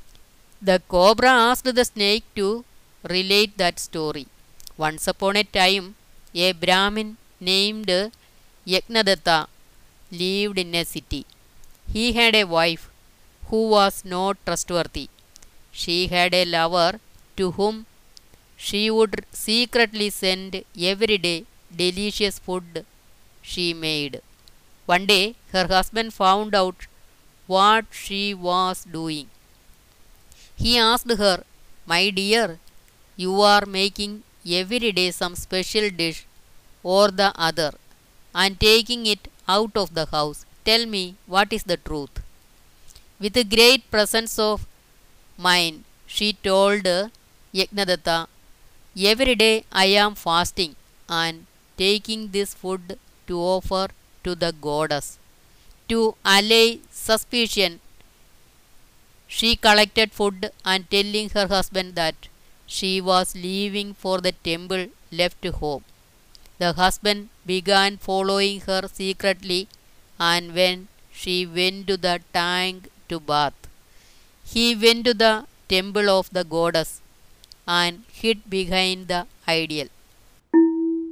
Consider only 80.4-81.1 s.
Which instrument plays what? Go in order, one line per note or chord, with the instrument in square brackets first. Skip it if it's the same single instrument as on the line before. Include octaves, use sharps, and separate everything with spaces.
[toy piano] E4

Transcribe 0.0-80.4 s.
The cobra asked the snake to relate that story. Once upon a time a brahmin named Yajnadatta lived in a city. He had a wife who was not trustworthy. She had a lover to whom she would secretly send every day delicious food she made. One day her husband found out what she was doing. He asked her, My dear, you are making every day some special dish or the other and taking it out of the house. Tell me what is the truth. With great presence of mind, she told Yajnadatta, Every day I am fasting and taking this food to offer to the goddess. To allay suspicion, she collected food and telling her husband that she was leaving for the temple left home. The husband began following her secretly and when she went to the tank to bath, he went to the temple of the goddess and hid behind the idol.